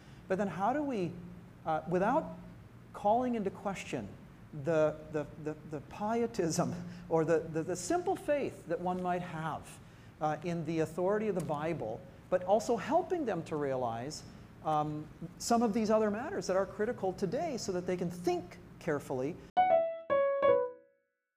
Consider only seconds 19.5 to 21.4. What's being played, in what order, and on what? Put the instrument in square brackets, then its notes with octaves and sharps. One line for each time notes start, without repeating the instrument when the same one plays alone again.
[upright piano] F#5
E5
C#5
C#5
B4